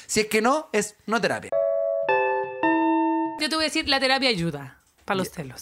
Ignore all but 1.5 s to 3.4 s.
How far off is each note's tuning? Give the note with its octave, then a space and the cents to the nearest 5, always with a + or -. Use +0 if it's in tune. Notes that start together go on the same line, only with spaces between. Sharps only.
C#5 +25 E5 +0
G4 +0 C5 -30 A5 -10
E4 -25 A5 +45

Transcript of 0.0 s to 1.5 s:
Si es que no, es no terapia.